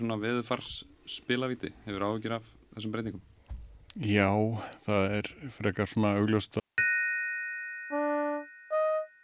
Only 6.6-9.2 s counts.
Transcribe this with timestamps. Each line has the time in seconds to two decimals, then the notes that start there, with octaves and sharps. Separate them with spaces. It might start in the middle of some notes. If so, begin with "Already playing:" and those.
6.78 F#6 A#6 D#7
7.92 D4
8.71 D#5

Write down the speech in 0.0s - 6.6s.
svona veðfars spilavíti, hefur áhugir af þessum breytingum? Já, það er frekar svona augljóst